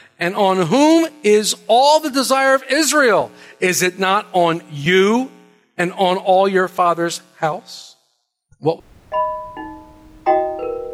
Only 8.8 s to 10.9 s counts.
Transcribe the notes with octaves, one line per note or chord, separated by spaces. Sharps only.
D#5 B5
D#4
E4 F#4 D#5 G5 A#5 D#6
A#4 B4